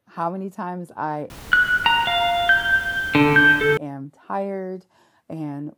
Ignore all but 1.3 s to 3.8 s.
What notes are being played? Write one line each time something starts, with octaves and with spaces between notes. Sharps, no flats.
F#6
A#5
F5
G6
D3
G6
A4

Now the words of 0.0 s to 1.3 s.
how many times I